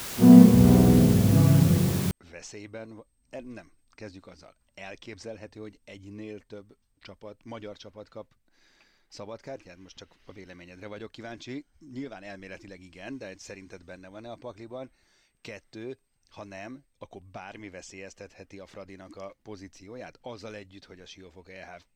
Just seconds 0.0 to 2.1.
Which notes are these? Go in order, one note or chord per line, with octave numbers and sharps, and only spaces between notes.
A#2 F#3 A3 B3
B1 E2 C3 B3
G#1 F#2
C#3 E3
F#1 C2 F2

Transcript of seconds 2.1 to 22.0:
Veszélyben, e, nem, kezdjük azzal. Elképzelhető, hogy egynél több csapat, magyar csapat kap szabadkártyát? Most csak a véleményedre vagyok kíváncsi. Nyilván elméletileg igen, de szerinted benne van-e a pakliban? Kettő, ha nem, akkor bármi veszélyeztetheti a Fradinak a pozícióját, azzal együtt, hogy a Siófok EH